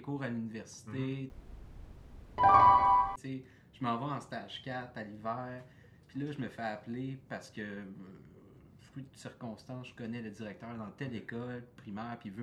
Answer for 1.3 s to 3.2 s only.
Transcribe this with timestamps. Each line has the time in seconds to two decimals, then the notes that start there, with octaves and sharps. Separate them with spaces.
2.38 B5
2.43 G5
2.49 D6
2.54 C#6
2.59 B5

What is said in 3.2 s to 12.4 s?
sais. Je m'en vais en stage 4 à l'hiver. Puis là, je me fais appeler parce que, euh, fruit de circonstances, je connais le directeur dans telle école primaire, puis il veut